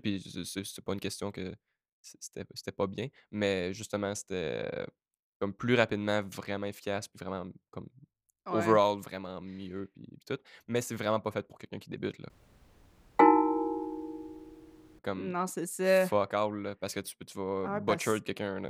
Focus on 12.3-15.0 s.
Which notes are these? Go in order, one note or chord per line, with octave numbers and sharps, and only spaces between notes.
D#4 E4 F#4 A#4 G#5 A5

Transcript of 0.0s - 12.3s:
Puis, c'est- pas une question que c'était pas bien. Mais, justement, c'était comme plus rapidement vraiment efficace. Puis, vraiment, comme Ouais. overall, vraiment mieux. Puis, puis tout. Mais c'est vraiment pas fait pour quelqu'un qui débute, là.